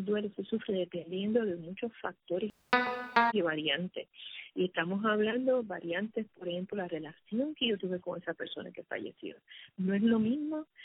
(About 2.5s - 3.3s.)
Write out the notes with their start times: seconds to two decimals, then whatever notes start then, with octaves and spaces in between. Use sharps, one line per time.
2.73 B3
3.16 A#3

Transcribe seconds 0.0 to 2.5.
duelo se sufre dependiendo de muchos factores